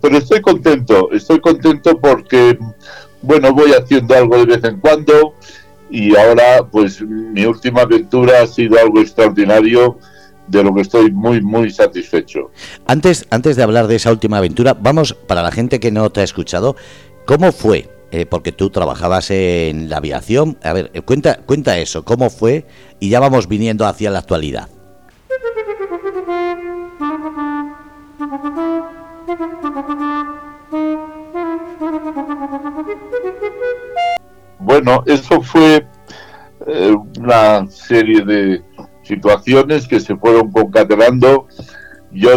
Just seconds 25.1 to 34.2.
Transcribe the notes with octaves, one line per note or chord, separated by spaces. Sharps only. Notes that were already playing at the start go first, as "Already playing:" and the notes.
C5
A#4
A4
G#4
G4
F4
G4
F#4
F4
D4
D#4
D#4
D4
D4
C#4
D4
E4
F4
E4
D4
C#4
D4
D4
D#4
F4
E4
D#4
E4
D#4
D#4
C#4
D4
C#4
C#4
D4
D#4
G#4
B4
F#4
G#4
B4
F5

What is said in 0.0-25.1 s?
pero estoy contento, estoy contento porque, bueno, voy haciendo algo de vez en cuando y ahora, pues, mi última aventura ha sido algo extraordinario de lo que estoy muy, muy satisfecho. Antes, antes de hablar de esa última aventura, vamos, para la gente que no te ha escuchado, ¿cómo fue? Eh, porque tú trabajabas en la aviación. A ver, eh, cuenta, cuenta eso, ¿cómo fue? Y ya vamos viniendo hacia la actualidad.